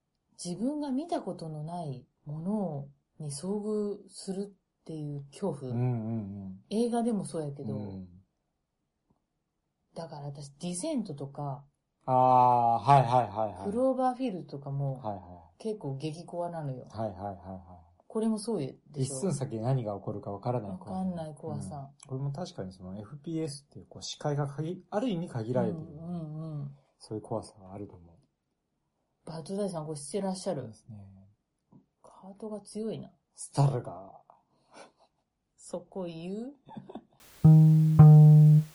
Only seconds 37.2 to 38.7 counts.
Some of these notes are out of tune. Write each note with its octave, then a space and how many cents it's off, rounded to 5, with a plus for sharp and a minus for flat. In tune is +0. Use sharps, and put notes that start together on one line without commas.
D#3 +15
D#3 -40